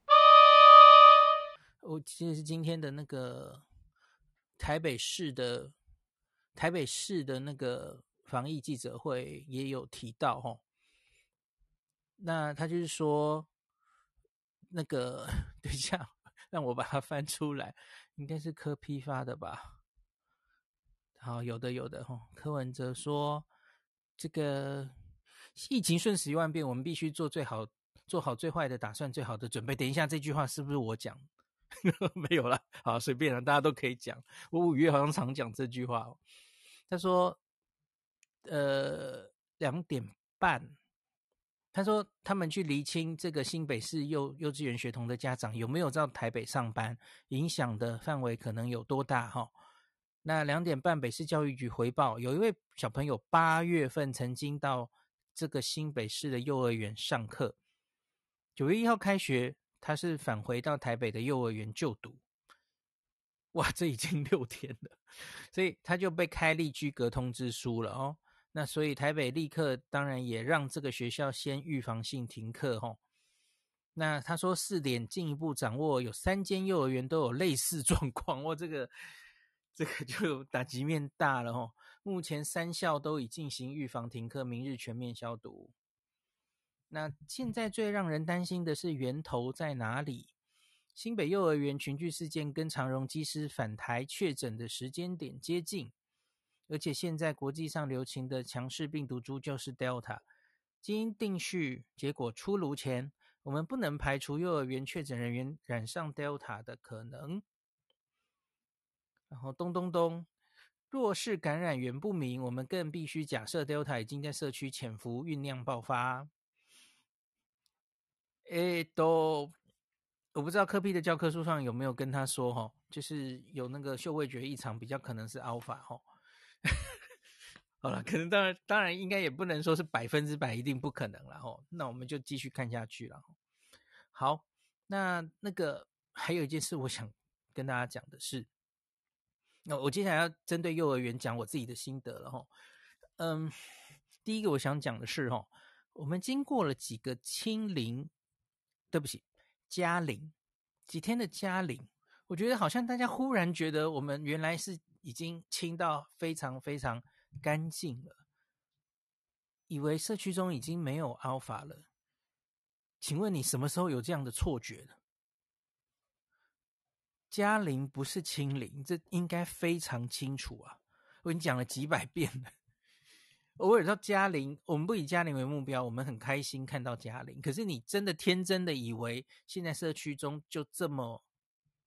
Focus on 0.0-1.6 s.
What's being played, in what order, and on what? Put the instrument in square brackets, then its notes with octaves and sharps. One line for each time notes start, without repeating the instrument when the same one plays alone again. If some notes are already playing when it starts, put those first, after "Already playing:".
[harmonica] D5 D#5 D#6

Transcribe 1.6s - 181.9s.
我记得是今天的那个台北市的台北市的那个。防疫记者会也有提到哦，那他就是说，那个等一下，让我把它翻出来，应该是柯批发的吧？好，有的有的齁。柯文哲说，这个疫情瞬息万变，我们必须做最好，做好最坏的打算，最好的准备。等一下，这句话是不是我讲？没有啦，好，随便了，大家都可以讲。我五月好像常讲这句话哦。他说。呃，两点半，他说他们去厘清这个新北市幼幼稚园学童的家长有没有到台北上班，影响的范围可能有多大哈？那两点半，北市教育局回报，有一位小朋友八月份曾经到这个新北市的幼儿园上课，九月一号开学，他是返回到台北的幼儿园就读。哇，这已经 六天了，所以他就被开立居隔通知书了哦。那所以台北立刻当然也让这个学校先预防性停课哦。那他说四点进一步掌握有三间幼儿园都有类似 状况，哇，这个这个就打击面大了哦。目前三校都已进行预防停课，明日全面消毒。那现在最让人担心的是源头在哪里？新北幼儿园群聚事件跟长荣机师返台确诊的时间点接近，而且现在国际上流行的强势病毒株就是 Delta。基因定序结果出炉前，我们不能排除幼儿园确诊人员染上 Delta 的可能。然后咚咚咚，若是感染源不明，我们更必须假设 Delta 已经在社区潜伏酝酿爆发。诶，都 我不知道科 P 的教科书上有没有跟他说哈，就是有那个嗅味觉异常，比较可能是 Alpha 哈。好了，可能当然当然应该也不能说是百分之百一定不可能了哈。那我们就继续看下去了。好，那那个还有一件事，我想跟大家讲的是，那我接下来要针对幼儿园讲我自己的心得了哈。嗯，第一个我想讲的是哈，我们经过了几个清零，对不起，加零几天的加零，我觉得好像大家忽然觉得我们原来是已经清到非常非常。干净了，以为社区中已经没有 Alpha 了。请问你什么时候有这样的错觉的？加零不是清零，这应该非常清楚啊！我已经讲了几百遍了。偶尔到加零，我们不以加零为目标，我们很开心看到加零。可是你真的天真的以为现在社区中就这么